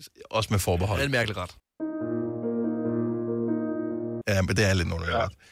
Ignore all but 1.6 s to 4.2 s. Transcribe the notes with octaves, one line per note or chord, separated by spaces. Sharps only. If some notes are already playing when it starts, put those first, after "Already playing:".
D#4
A#2
A#2
A#3
D#4
A#2
A#2
A#3
D#4
A#2
A#2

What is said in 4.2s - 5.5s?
Ja, men det er lidt nogen ret.